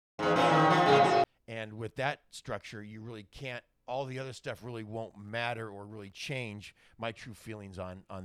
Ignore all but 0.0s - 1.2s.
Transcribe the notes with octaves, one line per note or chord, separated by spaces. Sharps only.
E2 G#2
A#2 E3 C#4
D#3
F3
A2 C#3 G#3
F#4